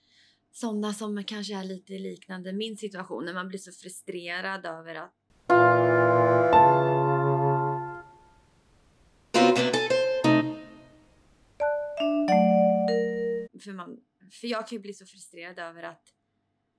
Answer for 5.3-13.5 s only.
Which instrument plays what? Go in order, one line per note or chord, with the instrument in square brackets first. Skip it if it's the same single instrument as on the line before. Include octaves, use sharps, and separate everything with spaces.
[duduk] A#2 [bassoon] E3 [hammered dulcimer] F4
[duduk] C#3 [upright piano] A5
[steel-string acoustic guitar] C#3 B3 C4 F4 F#4 A#4
C3 A#3 B3 C#4 D4
A4 G#5
C5
C3 A3 D#4
[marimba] D5 A5 F#6
[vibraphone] D4 E5
[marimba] F#3 A3 [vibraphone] D5 F#5
[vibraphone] A#4